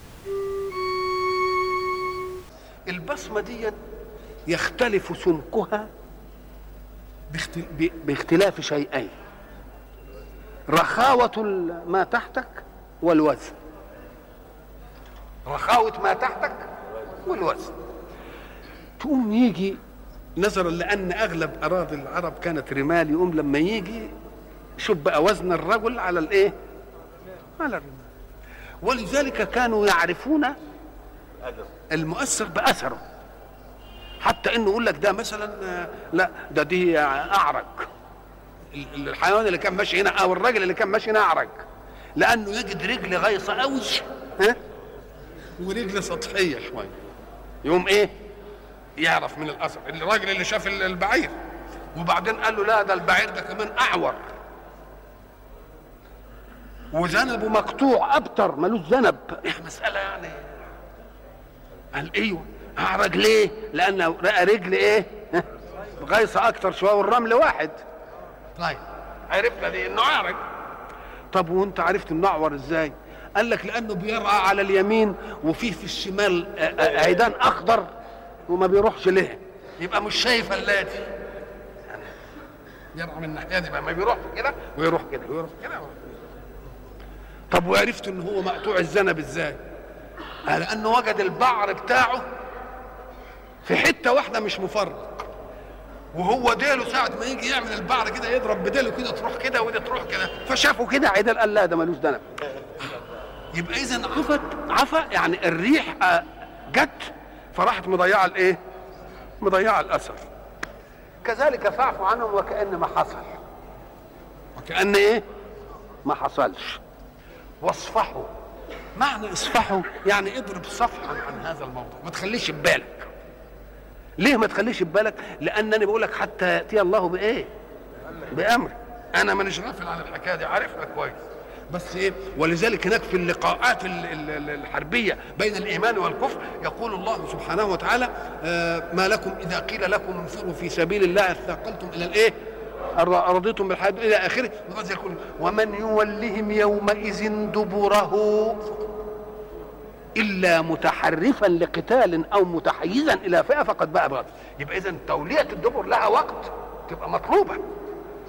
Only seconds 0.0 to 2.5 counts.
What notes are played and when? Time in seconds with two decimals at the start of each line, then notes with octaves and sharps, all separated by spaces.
0.24 G4
0.73 F#4 C#6